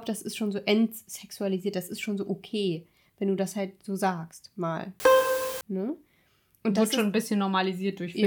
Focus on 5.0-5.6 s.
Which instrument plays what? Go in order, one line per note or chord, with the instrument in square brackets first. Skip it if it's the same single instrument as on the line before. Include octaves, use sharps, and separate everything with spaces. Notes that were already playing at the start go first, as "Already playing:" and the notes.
[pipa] C5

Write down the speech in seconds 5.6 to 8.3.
ne? Und das wird schon ein bisschen normalisiert durch Filme